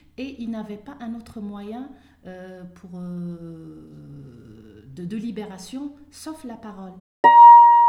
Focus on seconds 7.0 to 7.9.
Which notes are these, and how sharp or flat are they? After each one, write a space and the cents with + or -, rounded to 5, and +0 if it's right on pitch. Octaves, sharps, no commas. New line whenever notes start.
A#5 +25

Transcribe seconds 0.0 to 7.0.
et il n'avait pas un autre moyen euh, pour, euh, de, libération, sauf la parole.